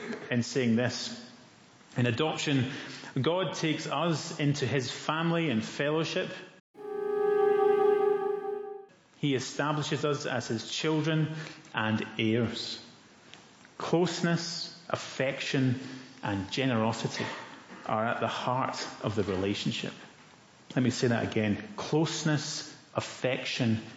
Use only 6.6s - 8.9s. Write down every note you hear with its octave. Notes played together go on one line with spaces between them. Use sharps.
G4 G#4